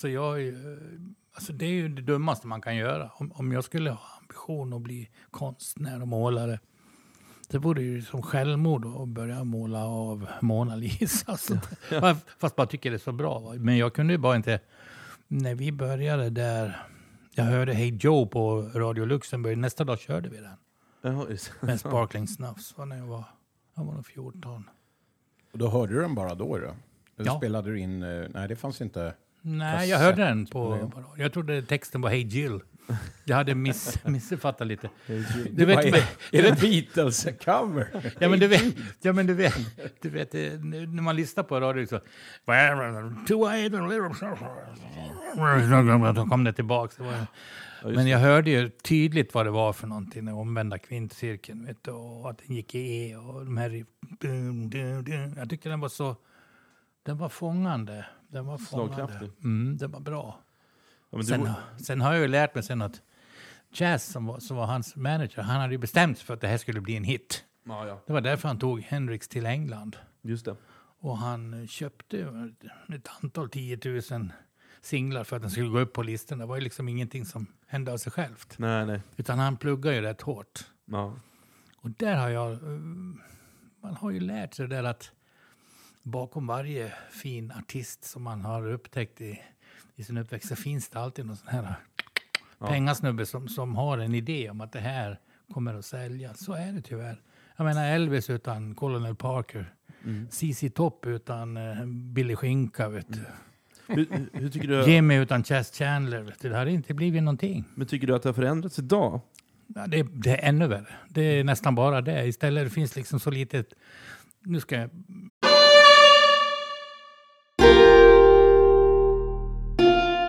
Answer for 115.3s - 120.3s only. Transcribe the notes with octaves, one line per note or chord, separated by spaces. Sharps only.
D5
B1 F4 G4 A#4
D#1
F4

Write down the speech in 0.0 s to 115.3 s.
Så jag ju, alltså det är ju det dummaste man kan göra. Om, om jag skulle ha ambition att bli konstnär och målare. Det vore ju som självmord att börja måla av Mona Lisa. Så, Fast bara tycker det är så bra. Men jag kunde ju bara inte... När vi började där... Jag hörde Hey Joe på Radio Luxemburg. Nästa dag körde vi den. Sant? Med Sparkling Snuffs. var när jag var, jag var nog 14. Och då hörde du den bara då? då? Eller Ja. spelade du in... eh, Nej, det fanns inte... Nej, jag hörde den på... på jag trodde texten var Hey Jill. Jag hade miss, missuppfattat lite. Du vet, är, är det Beatles-cover? ja, men du vet, ja, men du vet, du vet eh, när man lyssnar på radio så... Då kom det tillbaka. Men jag hörde ju tydligt vad det var för någonting, den omvända kvintcirkeln. Vet du, och att den gick i E och de här... Jag tycker den var så... Den var fångande. Den var fångande. Mm, den var bra. Ja, men du, Sen, sen har jag ju lärt mig sen att Jazz, som var, som var hans manager, han hade ju bestämt sig för att det här skulle bli en hit. ja, ja, Det var därför han tog Hendrix till England. just det. Och han köpte ju ett antal 10 000 singlar för att den skulle gå upp på listan. Det var ju liksom ingenting som hände av sig självt. Nej, nej. Utan han pluggar ju rätt hårt. Ja. Och där har jag... eh, Man har ju lärt sig det där att bakom varje fin artist som man har upptäckt i, i sin uppväxt så finns det alltid någon sån här pengasnubbe som, som har en idé om att det här kommer att sälja. Så är det tyvärr. Jag menar Elvis utan Colonel Parker. CC Top utan eh, Billy Skinka. Vet du. Hur, hur- hur tycker du, Jimmy utan Chas Chandler. Vet du. Det hade inte blivit någonting. men tycker du att det har förändrats idag? Ja, det, det är ännu värre. Det är nästan bara det. Istället det finns liksom så litet... Nu ska jag